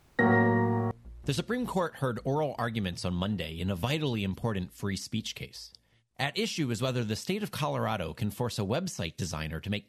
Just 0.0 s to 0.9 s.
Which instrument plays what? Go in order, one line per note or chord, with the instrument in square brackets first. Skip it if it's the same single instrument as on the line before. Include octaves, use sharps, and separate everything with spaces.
[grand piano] A2 F#3 A#3 A#6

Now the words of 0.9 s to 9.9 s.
The Supreme Court heard oral arguments on Monday in a vitally important free speech case. At issue is whether the state of Colorado can force a website designer to make